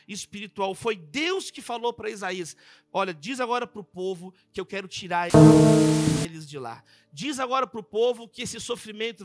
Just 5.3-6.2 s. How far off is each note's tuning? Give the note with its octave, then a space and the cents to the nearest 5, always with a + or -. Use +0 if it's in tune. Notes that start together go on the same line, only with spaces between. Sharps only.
D#3 +0 A3 +0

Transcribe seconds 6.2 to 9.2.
eles de lá. Diz agora para o povo que esse sofrimento